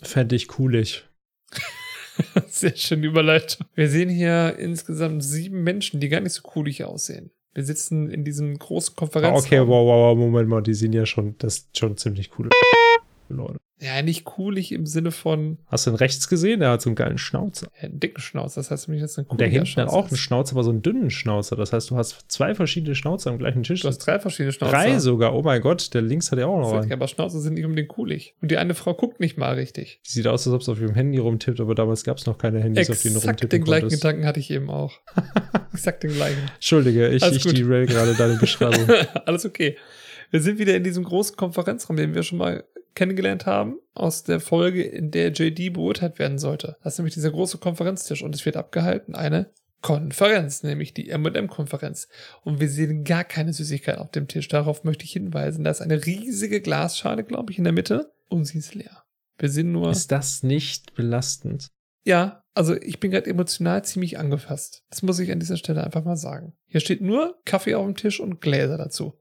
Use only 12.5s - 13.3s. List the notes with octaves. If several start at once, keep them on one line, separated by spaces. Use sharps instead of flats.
B4
B4
A#4